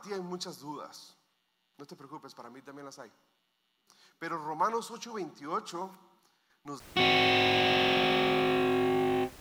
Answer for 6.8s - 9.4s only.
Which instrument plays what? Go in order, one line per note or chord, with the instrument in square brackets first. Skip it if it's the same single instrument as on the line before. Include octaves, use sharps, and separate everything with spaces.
[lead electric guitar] C4 F#4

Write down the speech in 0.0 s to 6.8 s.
ti hay muchas dudas. No te preocupes, para mí también las hay. Pero Romanos 8:28 nos